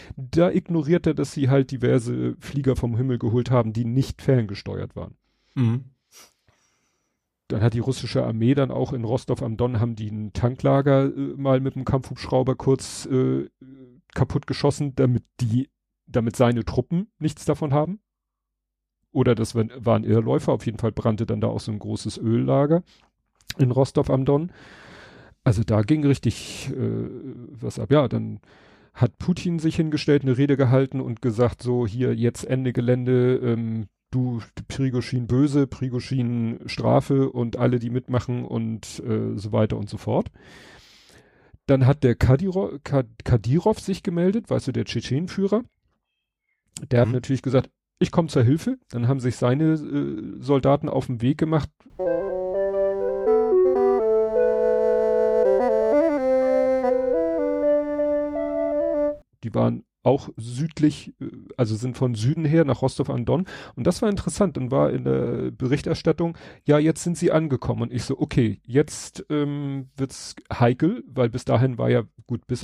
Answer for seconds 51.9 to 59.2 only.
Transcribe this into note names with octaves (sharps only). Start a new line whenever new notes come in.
F#3
E3 C5
G3
F#3
G3 D5
D5
B4
C5
B3 A4
F#4
C4
B3 G4
A3 A4
B4
G3 C5
B3
A3
D5
D4
E4
D4
C4 C5
D5
C5
B3
C4 B4
E4
D4
D5
D5
E5
D5
E4
D4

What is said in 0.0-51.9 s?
Da ignoriert er, dass sie halt diverse Flieger vom Himmel geholt haben, die nicht ferngesteuert waren. Mhm. Dann hat die russische Armee dann auch in Rostov am Don haben die ein Tanklager äh, mal mit einem Kampfhubschrauber kurz äh, kaputt geschossen, damit die, damit seine Truppen nichts davon haben. Oder das waren, Irrläufer. Auf jeden Fall brannte dann da auch so ein großes Öllager in Rostov am Don. Also da ging richtig äh, was ab. Ja, dann hat Putin sich hingestellt, eine Rede gehalten und gesagt, so hier jetzt Ende Gelände, ähm, du Prigoschin böse, Prigoschin Strafe und alle, die mitmachen und äh, so weiter und so fort. Dann hat der Kadyrov, Kadyrov sich gemeldet, weißt du, der Tschetschenenführer. Der hat Mhm. natürlich gesagt, ich komme zur Hilfe. Dann haben sich seine äh, Soldaten auf den Weg gemacht.